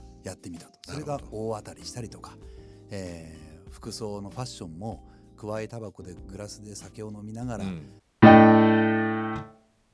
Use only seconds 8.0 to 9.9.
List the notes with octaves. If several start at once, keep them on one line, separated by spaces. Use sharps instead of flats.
A2 A3 D4 A4 D#5 G5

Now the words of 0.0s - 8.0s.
やってみたと。それが大当たりしたりとか、えー服装のファッションもくわえタバコでグラスで酒を飲みながら、うん。